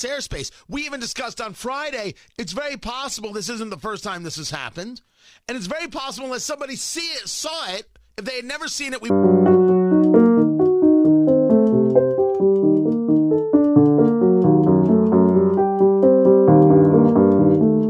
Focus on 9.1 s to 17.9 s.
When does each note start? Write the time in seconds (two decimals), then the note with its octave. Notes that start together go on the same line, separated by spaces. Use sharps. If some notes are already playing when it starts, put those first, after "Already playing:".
Already playing: G2
9.23 F#3
9.46 F#4
9.69 F#3
9.91 D#4
10.14 A#3
10.37 D#3
10.59 F#4
10.82 D#4
11.04 D#3
11.27 C4
11.50 A3
11.72 C3
11.95 C5
12.18 G4
12.40 G3
12.63 D#3
12.85 A#3
13.08 D#3
13.31 A4
13.53 D4
13.76 D3
13.98 A#3
14.21 F#3
14.44 D#2
14.66 F#2
14.89 A3
15.12 F#2
15.35 G3
15.57 G4
15.80 G3
16.03 C4
16.25 G3
16.48 D#2
16.70 G2
16.93 A#3
17.16 G2
17.38 D#2
17.61 A3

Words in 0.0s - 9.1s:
airspace. We even discussed on Friday, it's very possible this isn't the first time this has happened. And it's very possible unless somebody see it, saw it, if they had never seen it, we